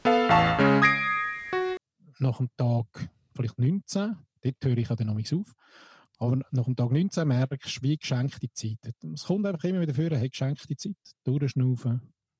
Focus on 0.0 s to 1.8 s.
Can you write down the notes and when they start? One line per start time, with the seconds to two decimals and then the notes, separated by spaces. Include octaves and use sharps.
0.05 B3 A4 F5
0.29 A1 E2 F5 A5 C#6
0.58 C#3 G#3 C#4
0.82 D#6 G#6 A#6 C7 D7
1.53 F#4